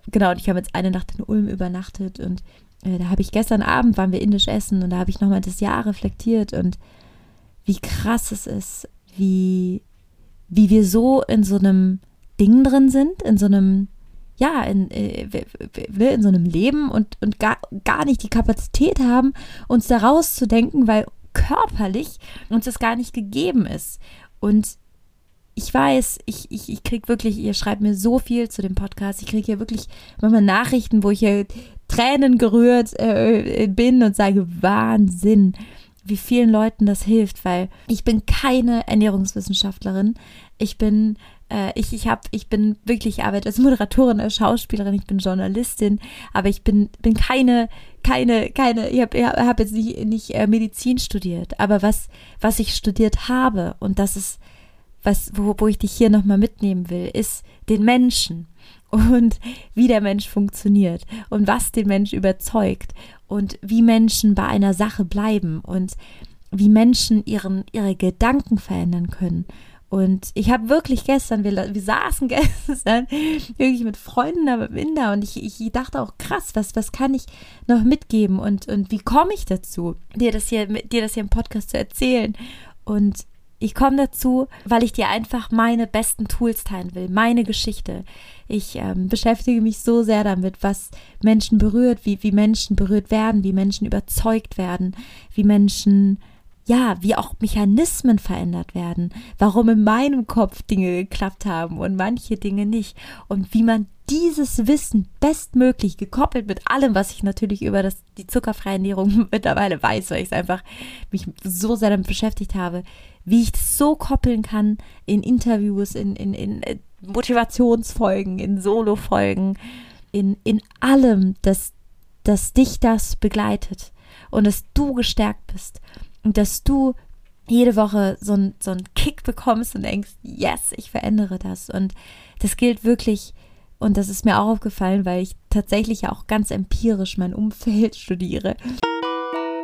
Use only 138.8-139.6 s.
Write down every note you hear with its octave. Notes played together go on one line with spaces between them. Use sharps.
E4 A#4
B4 F#5 D6
E4 E5 A#5